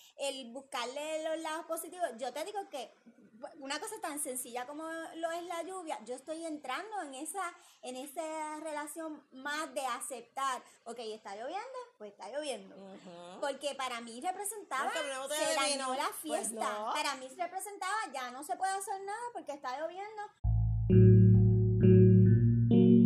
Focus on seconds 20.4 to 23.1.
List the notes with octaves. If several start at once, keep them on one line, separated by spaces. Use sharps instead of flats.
A1
A2 F#3
A1
A2 F#3
A#2
F#3 A#3